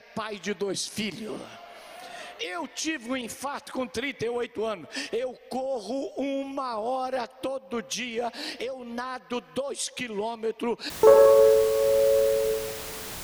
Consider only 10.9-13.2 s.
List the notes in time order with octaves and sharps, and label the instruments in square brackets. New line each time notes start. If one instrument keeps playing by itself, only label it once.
[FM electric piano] A4 C#5